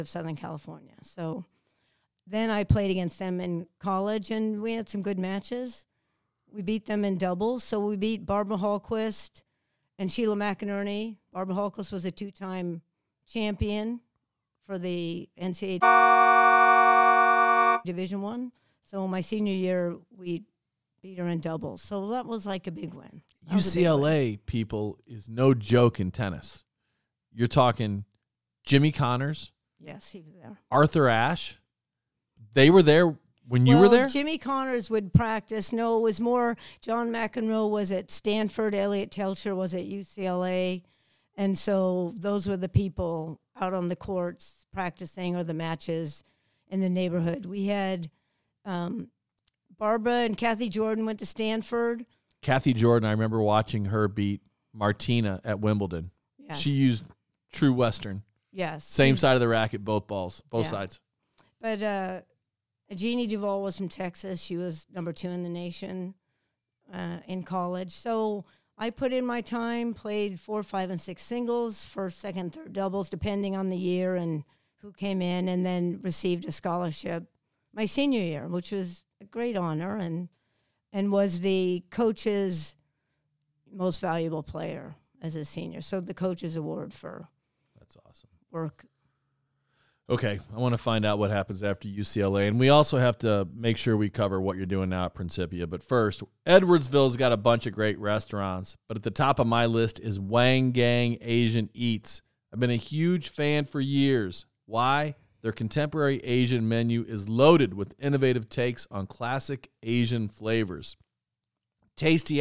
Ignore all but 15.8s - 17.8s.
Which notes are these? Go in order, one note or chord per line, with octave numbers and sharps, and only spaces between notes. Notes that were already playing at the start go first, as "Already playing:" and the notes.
A#3 F#4 F#5 D6